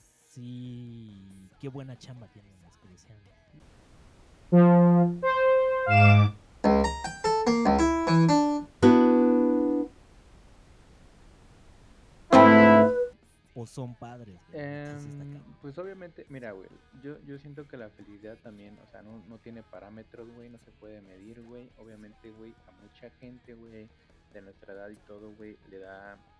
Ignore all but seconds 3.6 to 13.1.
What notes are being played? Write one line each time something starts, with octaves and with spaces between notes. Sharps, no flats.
F3
C5
G#2 F5 D6 E7
C#2
A#5
G5
A4
A#3
C#2
E4
E3
D4
B3 D4 E4 F#4 B4
D2 G#2 A3 C4 E4 B4